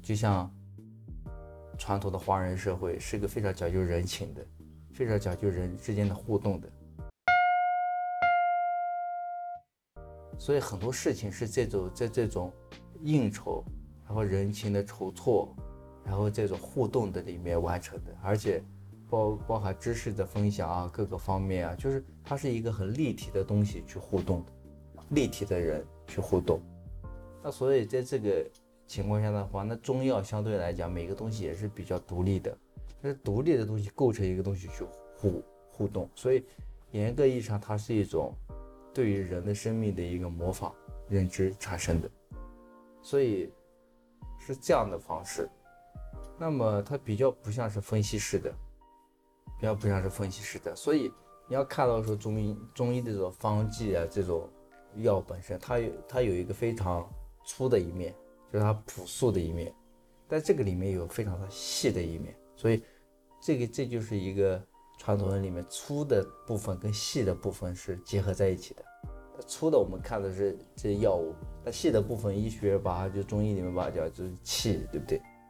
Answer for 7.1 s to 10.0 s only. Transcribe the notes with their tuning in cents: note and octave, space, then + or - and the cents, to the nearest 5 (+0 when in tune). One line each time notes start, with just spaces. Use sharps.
F5 +45
F5 +15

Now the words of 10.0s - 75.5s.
所以很多事情是这种在这种应酬，然后人情的筹措，然后这种互动的里面完成的，而且包包含知识的分享啊，各个方面啊，就是它是一个很立体的东西去互动，立体的人去互动。那所以在这个情况下的话，那中药相对来讲，每个东西也是比较独立的。是独立的东西构成一个东西去互互动，所以严格意义上，它是一种对于人的生命的一个模仿认知产生的，所以是这样的方式。那么它比较不像是分析式的，比较不像是分析式的，所以你要看到说中医中医的这种方剂啊，这种药本身，它有它有一个非常粗的一面，就是它朴素的一面，但这个里面有非常的细的一面。所以，这个这就是一个传统的里面粗的部分跟细的部分是结合在一起的。粗的我们看的是这些药物，那细的部分医学把它就中医里面把它叫就是气，对不对？